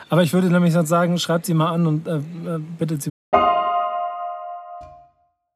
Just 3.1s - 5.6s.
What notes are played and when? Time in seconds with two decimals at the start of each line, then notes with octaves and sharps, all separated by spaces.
3.33 D#5 F5 C6 D#6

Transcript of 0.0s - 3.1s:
aber ich würde nämlich sonst sagen, schreibt sie mal an und äh, äh, bittet sie